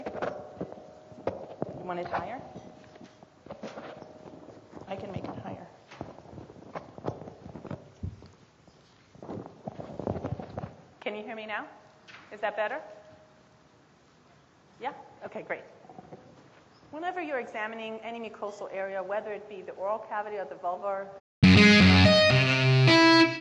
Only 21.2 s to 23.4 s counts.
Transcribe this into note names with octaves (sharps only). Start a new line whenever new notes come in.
F#2
G#3
F#2
D#5
C3
E4